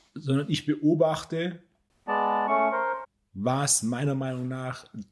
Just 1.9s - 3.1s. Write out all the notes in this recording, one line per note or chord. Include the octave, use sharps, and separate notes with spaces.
G#3 B3 D5 A5
A3 C#4 C#6
A#4 C5